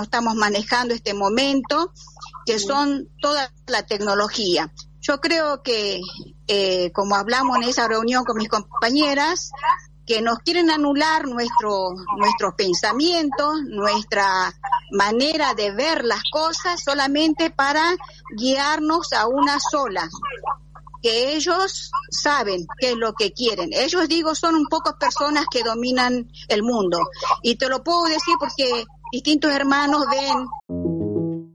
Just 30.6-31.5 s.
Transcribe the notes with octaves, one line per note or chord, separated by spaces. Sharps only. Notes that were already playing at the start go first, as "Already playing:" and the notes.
F2
E3
G#2
E3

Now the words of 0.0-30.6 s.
estamos manejando este momento, que son toda la tecnología. Yo creo que, eh, como hablamos en esa reunión con mis compañeras, que nos quieren anular nuestro, nuestros pensamientos, nuestra manera de ver las cosas solamente para guiarnos a una sola que ellos saben qué es lo que quieren. Ellos, digo, son un pocas personas que dominan el mundo. Y te lo puedo decir porque distintos hermanos ven